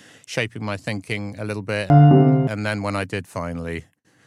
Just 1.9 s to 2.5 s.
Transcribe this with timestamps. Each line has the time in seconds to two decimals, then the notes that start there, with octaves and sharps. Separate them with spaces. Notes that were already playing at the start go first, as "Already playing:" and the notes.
Already playing: D3 F5
2.11 C3